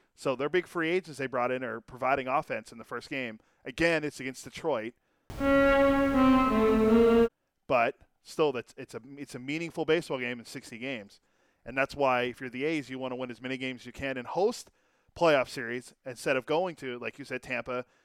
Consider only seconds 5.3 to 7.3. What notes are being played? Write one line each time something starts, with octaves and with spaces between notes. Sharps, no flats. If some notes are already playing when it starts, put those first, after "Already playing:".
C#4
C4
A3
A#3